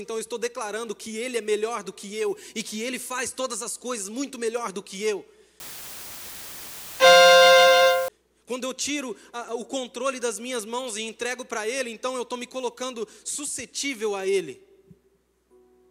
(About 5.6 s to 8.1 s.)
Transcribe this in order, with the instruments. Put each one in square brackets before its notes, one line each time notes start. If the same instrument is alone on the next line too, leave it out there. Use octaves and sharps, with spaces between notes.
[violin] C5 F5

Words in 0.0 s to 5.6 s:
então eu estou declarando que Ele é melhor do que eu e que Ele faz todas as coisas muito melhor do que eu.